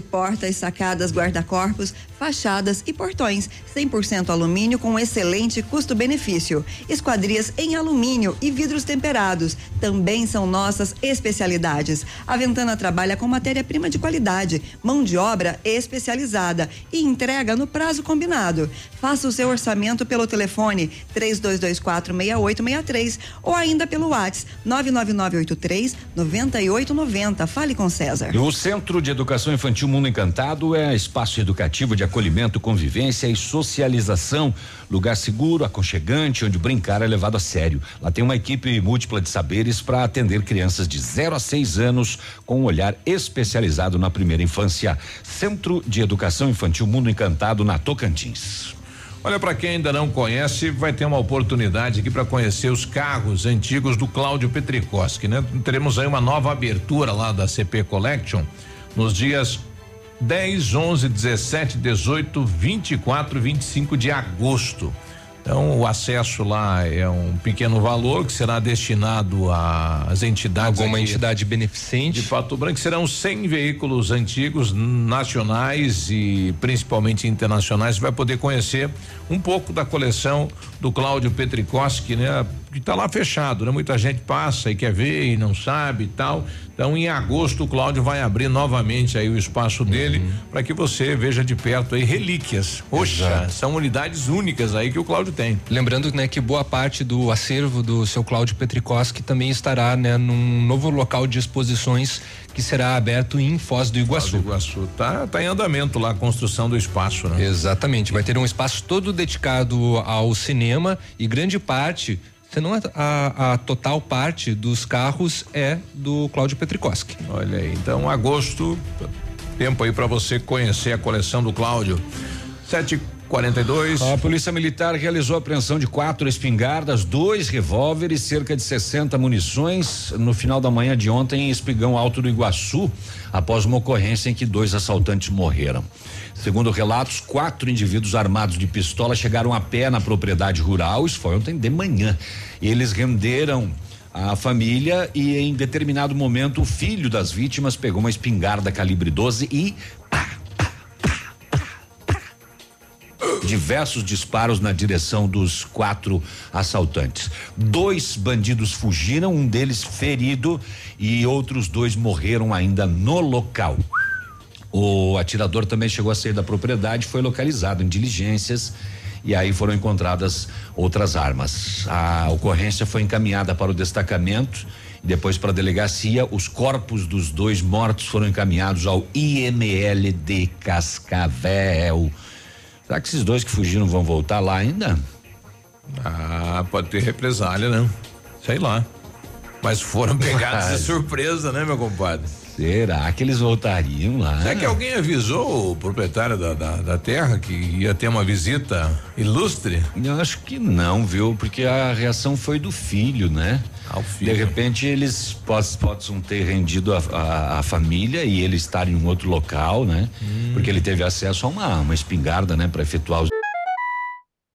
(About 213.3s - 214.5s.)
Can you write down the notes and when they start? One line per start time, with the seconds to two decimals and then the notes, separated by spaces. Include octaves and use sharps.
213.31 A4
213.42 G#5
213.54 F5
213.66 F#5
213.77 B5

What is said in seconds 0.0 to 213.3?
portas, sacadas, guarda-corpos, fachadas e portões, 100% alumínio com excelente custo-benefício. Esquadrias em alumínio e vidros temperados também são nossas especialidades. A Ventana trabalha com matéria-prima de qualidade, mão de obra especializada e entrega no prazo combinado. Faça o seu orçamento pelo telefone 3224 6863 ou ainda pelo WhatsApp 99983 9890. Fale com César. O Centro de Educação Infantil Mundo Encantado é espaço educativo de acolhimento, convivência e socialização. Lugar seguro, aconchegante, onde brincar é levado a sério. Lá tem uma equipe múltipla de saberes para atender crianças de 0 a 6 anos com um olhar especializado na primeira infância. Centro de Educação Infantil Mundo Encantado na Tocantins. Olha, para quem ainda não conhece, vai ter uma oportunidade aqui para conhecer os carros antigos do Cláudio Petricoski, né? Teremos aí uma nova abertura lá da CP Collection nos dias 10, 11, 17, 18, 24, 25 de agosto. Então, o acesso lá é um pequeno valor que será destinado às entidades. Alguma entidade beneficente. De Pato Branco serão 100 veículos antigos, nacionais e principalmente internacionais. Você vai poder conhecer um pouco da coleção do Cláudio Petricoski, né? Que está lá fechado, né? Muita gente passa e quer ver e não sabe e tal. Então, em agosto, o Cláudio vai abrir novamente aí o espaço dele para que você veja de perto aí relíquias. Poxa, Exato. são unidades únicas aí que o Cláudio tem. Lembrando, né, que boa parte do acervo do seu Cláudio Petricoski também estará, né, num novo local de exposições que será aberto em Foz do Iguaçu. Foz do Iguaçu. Tá, tá em andamento lá a construção do espaço, né? Exatamente, vai ter um espaço todo dedicado ao cinema e grande parte, se não a, a, a total parte dos carros é do Cláudio Petricoski. Olha aí, então agosto, tempo aí para você conhecer a coleção do Cláudio. 742. A Polícia Militar realizou a apreensão de quatro espingardas, dois revólveres, cerca de 60 munições no final da manhã de ontem em Espigão Alto do Iguaçu, após uma ocorrência em que dois assaltantes morreram. Segundo relatos, quatro indivíduos armados de pistola chegaram a pé na propriedade rural, isso foi ontem de manhã. Eles renderam a família e em determinado momento o filho das vítimas pegou uma espingarda calibre 12 e diversos disparos na direção dos quatro assaltantes. Dois bandidos fugiram, um deles ferido e outros dois morreram ainda no local. O atirador também chegou a sair da propriedade, foi localizado em diligências e aí foram encontradas outras armas. A ocorrência foi encaminhada para o destacamento e depois para a delegacia. Os corpos dos dois mortos foram encaminhados ao IML de Cascavel. Será que esses dois que fugiram vão voltar lá ainda? Ah, pode ter represália, né? Sei lá. Mas foram pegados de surpresa, né, meu compadre? Será que eles voltariam lá? Será que alguém avisou o proprietário da, da, da terra que ia ter uma visita ilustre? Eu acho que não, viu? Porque a reação foi do filho, né? Ah, filho. De repente eles poss, possam ter rendido a, a, a família e ele estar em um outro local, né? Hum. Porque ele teve acesso a uma, uma espingarda, né? Para efetuar os